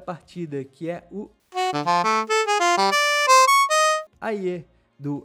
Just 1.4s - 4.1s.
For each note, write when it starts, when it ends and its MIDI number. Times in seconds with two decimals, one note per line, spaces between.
1.55 1.69 66
1.73 1.81 50
1.86 2.03 53
2.04 2.20 57
2.29 2.42 69
2.47 2.59 68
2.60 2.74 65
2.77 2.87 55
2.91 3.25 74
3.28 3.46 72
3.47 3.64 85
3.70 3.99 75